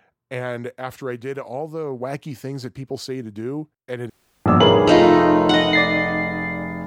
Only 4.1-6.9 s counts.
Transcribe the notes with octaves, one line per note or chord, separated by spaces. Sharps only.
A#1 G2 B3 D5 E6
F1 G#4 A#4 B4 C#5 F#7
A3 D#4 F4
D#5 F#5
D5 A6 C7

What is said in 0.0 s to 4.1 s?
and after I did all the wacky things that people say to do, and it